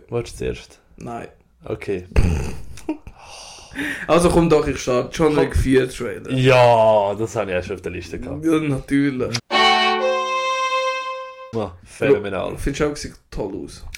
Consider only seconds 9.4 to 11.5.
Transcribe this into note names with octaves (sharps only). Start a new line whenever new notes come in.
A3 F#4 F#5 G5
C5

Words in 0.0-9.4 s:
Wolltest du zuerst? Nein. Okay. Also komm doch, ich starte. John Wick 4 Trailer. Ja, das habe ich schon auf der Liste gehabt. Ja, natürlich.